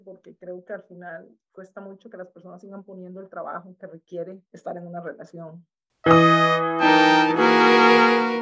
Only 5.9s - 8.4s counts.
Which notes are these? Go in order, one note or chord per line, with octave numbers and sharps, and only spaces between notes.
E3 D#5 D#6
D#4 A#4 G5 A5
A#3 F#4 G#4 A#4 B4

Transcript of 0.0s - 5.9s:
porque creo que al final cuesta mucho que las personas sigan poniendo el trabajo que requiere estar en una relación.